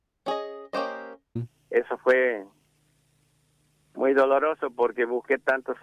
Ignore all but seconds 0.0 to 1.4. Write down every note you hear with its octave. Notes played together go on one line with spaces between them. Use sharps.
C#4 G#4 D#5
A#3 C#4 G4 C5 D#5